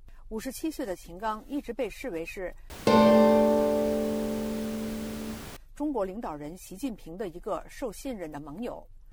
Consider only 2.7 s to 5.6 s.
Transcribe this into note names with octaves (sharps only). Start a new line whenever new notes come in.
A3 D4 G4 C5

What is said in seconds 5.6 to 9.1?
中国领导人习近平的一个受信任的盟友，